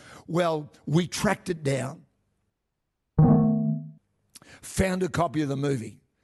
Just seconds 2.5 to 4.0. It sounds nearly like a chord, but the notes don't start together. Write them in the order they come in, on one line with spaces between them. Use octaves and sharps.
D#3 B3 A3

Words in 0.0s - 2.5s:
Well, we tracked it down,